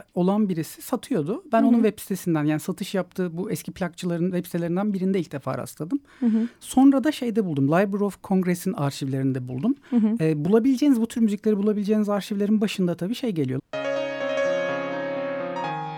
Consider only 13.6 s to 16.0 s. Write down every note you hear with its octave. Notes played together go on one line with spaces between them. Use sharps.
C#3 D#5
C#5
D#4 D#5
C4 C#5
D#5
C#5
F3
C#3
D#4
C4
F3
A#5
D#3 G#5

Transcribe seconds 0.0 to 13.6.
olan birisi satıyordu. Ben Hı -hı. onun web sitesinden yani satış yaptığı bu eski plakçıların web sitelerinden birinde ilk defa rastladım. Hı -hı. Sonra da şeyde buldum. Library of Congress'in arşivlerinde buldum. Hı -hı. Ee, bulabileceğiniz bu tür müzikleri bulabileceğiniz arşivlerin başında tabii şey geliyor.